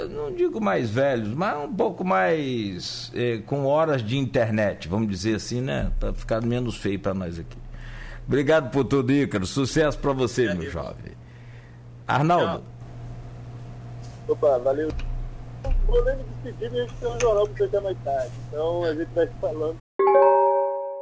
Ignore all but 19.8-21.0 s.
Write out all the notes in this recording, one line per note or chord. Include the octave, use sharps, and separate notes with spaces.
G4
G#5
C#5
A#5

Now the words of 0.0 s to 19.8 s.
não digo mais velhos, mas um pouco mais é, com horas de internet, vamos dizer assim, né? Para ficar menos feio para nós aqui. Obrigado por tudo, Ícaro. Sucesso para você, meu jovem. Arnaldo. Opa, valeu. Vou nem me despedir, a gente tem um jornal para até mais tarde. Então a gente vai falando